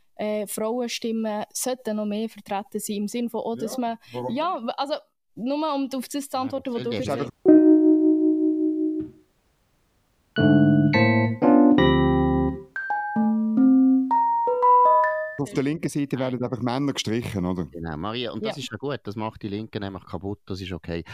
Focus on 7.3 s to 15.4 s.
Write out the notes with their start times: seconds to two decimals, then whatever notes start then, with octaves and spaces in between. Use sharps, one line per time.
7.46 D#4 F#4
10.36 G#2 D3 A3 F#6
10.93 A2 A#3 C5 A5 B6 C#7
11.42 B3 C#4 D4 F4
11.78 D2 F3 C4 G4 B5 A#6
12.76 G6
12.90 G#5
13.16 A3
13.57 C4
14.11 A#5
14.47 B4
14.63 B5
14.85 D#5
15.04 A6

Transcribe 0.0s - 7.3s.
äh, Frauenstimmen sollten noch mehr vertreten sein, im Sinne von, oh, dass ja, man, ja, also, nur um auf das zu antworten, was du gesagt hast.